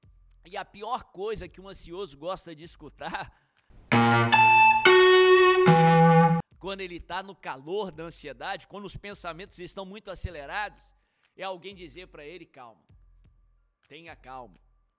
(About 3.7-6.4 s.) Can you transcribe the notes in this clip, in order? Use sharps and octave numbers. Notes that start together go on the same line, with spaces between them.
A#2
A5
F#4
E3